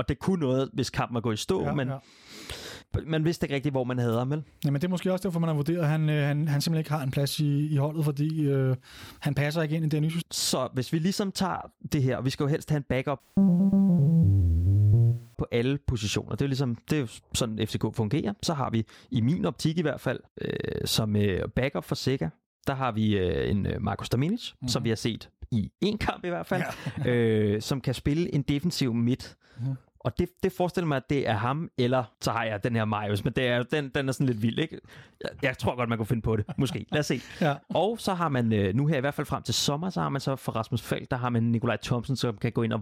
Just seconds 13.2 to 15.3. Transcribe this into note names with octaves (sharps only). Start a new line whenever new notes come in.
G3
F3
G3
G3
F3
C#3
E3
G2
F2
E2
F2
G2
G#2
A#2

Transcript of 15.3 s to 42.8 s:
på alle positioner, det er jo ligesom, det er jo sådan FCK fungerer, så har vi i min optik i hvert fald, øh, som øh, backup for Sega, der har vi øh, en øh, Marcos Dominic, mm-hmm. som vi har set i en kamp i hvert fald, ja. øh, som kan spille en defensiv midt. Mm-hmm. Og det, det forestiller mig, at det er ham, eller så har jeg den her Marius, men det er, den, den er sådan lidt vild, ikke? Jeg, jeg tror godt, man kunne finde på det, måske. Lad os se. Ja. Og så har man øh, nu her i hvert fald frem til sommer, så har man så for Rasmus Falk, der har man Nikolaj Thomsen, som kan gå ind og